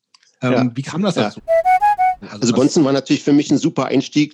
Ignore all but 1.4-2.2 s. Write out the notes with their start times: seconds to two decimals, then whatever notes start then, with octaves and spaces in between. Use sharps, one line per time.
1.48 E5
1.65 F#5
1.81 G#5
1.98 F#5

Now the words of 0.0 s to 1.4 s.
Ähm, wie kam das dazu?